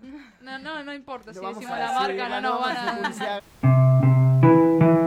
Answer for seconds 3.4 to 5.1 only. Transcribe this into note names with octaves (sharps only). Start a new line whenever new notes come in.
C3
C3
E3
E3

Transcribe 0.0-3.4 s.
No, no, no importa. Lo Si vamos decimos a la decir, marca, no nos van a No